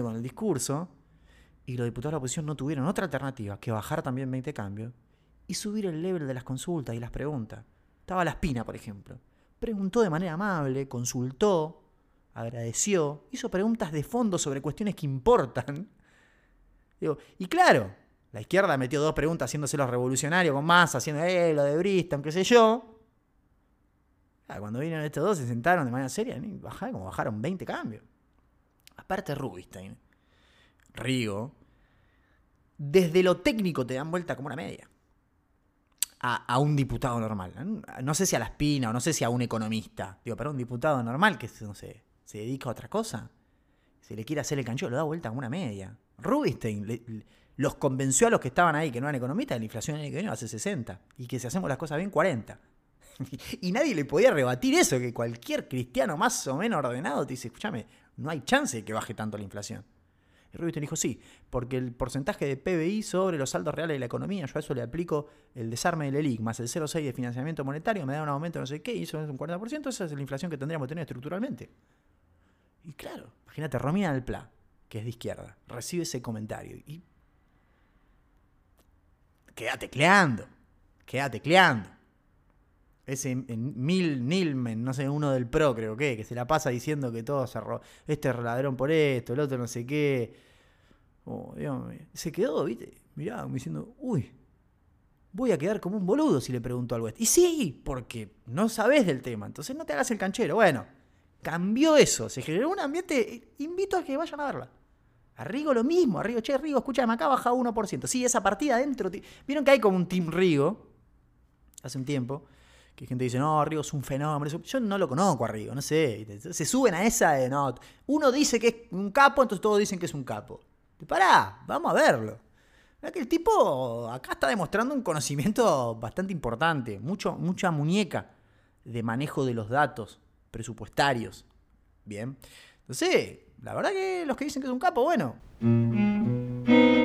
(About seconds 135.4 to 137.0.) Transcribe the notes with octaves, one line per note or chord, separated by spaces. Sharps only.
A#2
G#3
B2
B3 C4 D#4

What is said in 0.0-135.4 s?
con el discurso, y los diputados de la oposición no tuvieron otra alternativa que bajar también 20 cambios y subir el level de las consultas y las preguntas. Estaba la espina, por ejemplo. Preguntó de manera amable, consultó, agradeció, hizo preguntas de fondo sobre cuestiones que importan y claro, la izquierda metió dos preguntas haciéndose los revolucionarios con más, haciendo eh, lo de Bristol, qué sé yo. cuando vinieron estos dos se sentaron de manera seria y bajaron, como bajaron 20 cambios. aparte Rubinstein, Rigo, desde lo técnico te dan vuelta como una media. A, un diputado normal. No sé si a la espina o no sé si a un economista. Digo, pero un diputado normal que se dedica a otra cosa. Se le quiere hacer el cancho, lo da vuelta como una media. Rubinstein los convenció a los que estaban ahí, que no eran economistas, de la inflación en el que hace 60. Y que si hacemos las cosas bien, 40. y nadie le podía rebatir eso, que cualquier cristiano más o menos ordenado te dice, escúchame, no hay chance de que baje tanto la inflación. Y Rubinstein dijo, sí, porque el porcentaje de PBI sobre los saldos reales de la economía, yo a eso le aplico el desarme del ELIC más el 0,6 de financiamiento monetario, me da un aumento no sé qué, y eso es un 40%, esa es la inflación que tendríamos que tener estructuralmente. Y claro, imagínate, Romina del Pla, que es de izquierda, recibe ese comentario y queda tecleando, queda tecleando. Ese Mil Nilmen, no sé, uno del PRO creo que, que se la pasa diciendo que todo se robó. Este ladrón por esto, el otro no sé qué. Oh, Dios mío. Se quedó, ¿viste? Mirá, diciendo, uy, voy a quedar como un boludo si le pregunto algo. Y sí, porque no sabes del tema, entonces no te hagas el canchero. Bueno, cambió eso, se generó un ambiente. Invito a que vayan a verla. A Rigo lo mismo, a Rigo, che, Rigo, escúchame, acá baja 1%. Sí, esa partida adentro. Vieron que hay como un Team Rigo, hace un tiempo que gente dice, no, Rigo es un fenómeno. Yo no lo conozco a Rigo, no sé. Se suben a esa de, no, uno dice que es un capo, entonces todos dicen que es un capo. Pará, vamos a verlo. Que el tipo acá está demostrando un conocimiento bastante importante, mucho, mucha muñeca de manejo de los datos presupuestarios. Bien. Entonces, la verdad que los que dicen que es un capo, bueno,